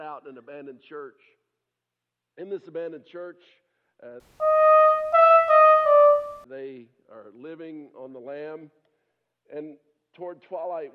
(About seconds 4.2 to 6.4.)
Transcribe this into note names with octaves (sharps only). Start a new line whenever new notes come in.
D#5
E5
D#5
D5